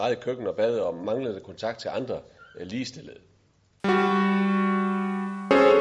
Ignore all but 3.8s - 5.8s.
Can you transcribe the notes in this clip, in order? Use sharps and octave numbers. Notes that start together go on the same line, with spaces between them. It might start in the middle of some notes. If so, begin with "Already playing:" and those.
G3 F#4
C#4 F#4 G#4 A4 C5 C#5